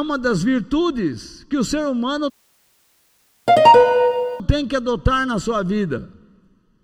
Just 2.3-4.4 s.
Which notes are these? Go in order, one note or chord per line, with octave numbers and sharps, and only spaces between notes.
F5
D#5
A#5
B4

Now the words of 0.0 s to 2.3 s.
uma das virtudes que o ser humano